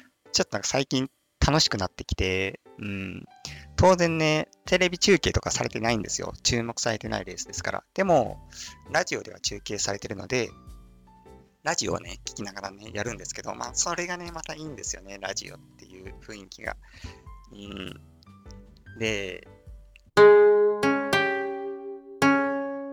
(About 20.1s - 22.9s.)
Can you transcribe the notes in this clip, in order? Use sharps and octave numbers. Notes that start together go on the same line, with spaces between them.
G#3
C#4
G4
C#4